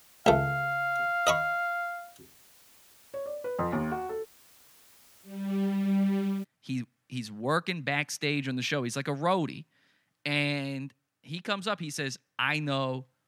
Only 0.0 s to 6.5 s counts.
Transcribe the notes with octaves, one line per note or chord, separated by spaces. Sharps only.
C#2 A3 F5
D#5 B5 C#6
C#5
D5
B4
F2
D#2
F#4
A4
G3